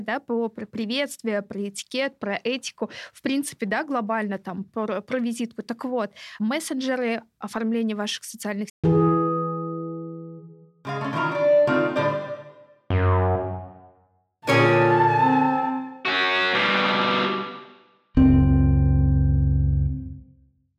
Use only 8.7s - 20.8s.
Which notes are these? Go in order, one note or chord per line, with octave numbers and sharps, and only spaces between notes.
E3 G#4
C#3 G#3 F5
A3 C#4
D#3 E3 F#3 F4 E5 A#5
D4 D5
D#3 A3 C4 D#4 F4
A2 D3 G3 C5 D5
F#2
A#2 D3 C#4 G#4 A#4 C#5 A5
C4
C#4 F#4
B2 G3
C#2 F#2 C4